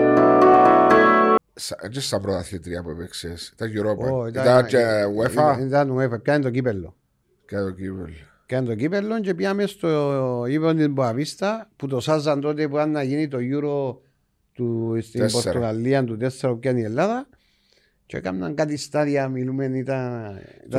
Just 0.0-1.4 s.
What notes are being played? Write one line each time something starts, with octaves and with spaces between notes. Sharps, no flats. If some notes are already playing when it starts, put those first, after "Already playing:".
Already playing: B2 A3 D4
F#3 E4
F#4
F#3
E4
A3 E4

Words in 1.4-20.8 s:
Σα- Έτσι στα πρωταθλητρία που έπαιξες. Ήταν Europa. Ω, ήταν, και UEFA Ήταν, ήταν UEFA. Πιάνε το κύπελο. και το κύπελ. Πιάνε το κύπελο και πήγαμε στο ύπο της Μποαβίστα που το σάζαν τότε που ήταν να γίνει το Euro του, στην Τέσσερα. Πορτογαλία του 4 που πιάνει η Ελλάδα. Και έκαναν κάτι στάδια, μιλούμε, ήταν... Το